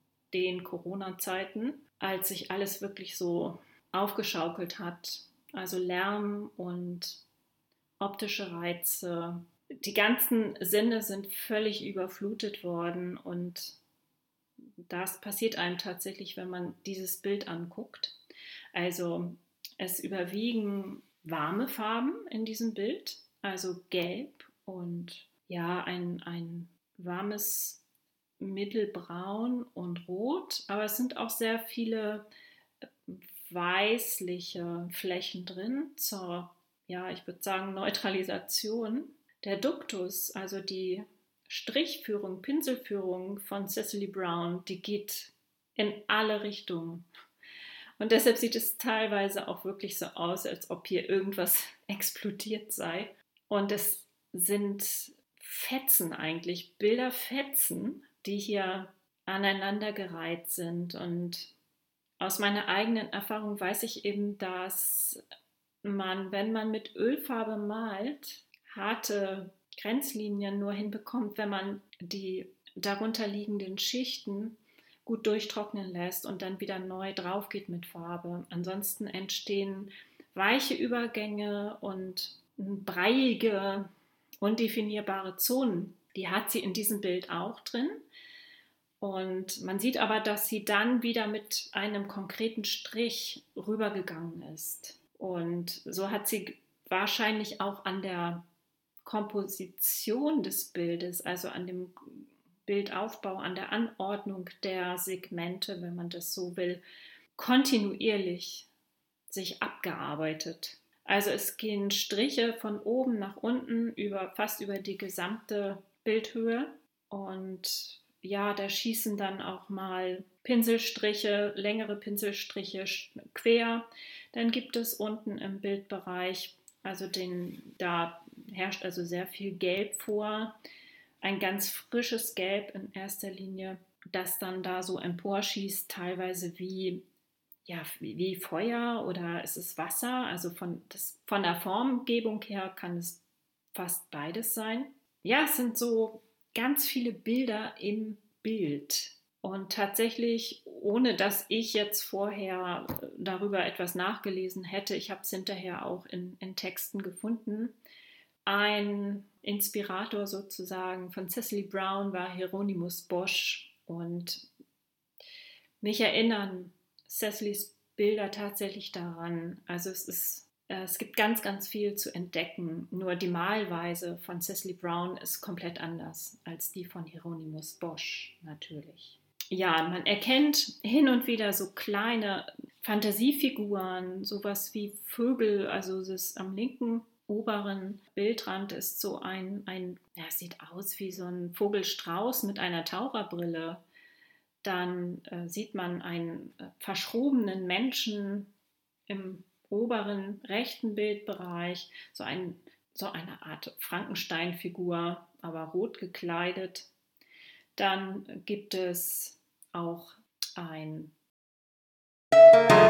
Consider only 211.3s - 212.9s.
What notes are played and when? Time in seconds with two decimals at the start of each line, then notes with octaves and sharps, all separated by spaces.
212.32 E5
212.53 A#3
212.69 E2 F#3 A3 F4 G#4 D#5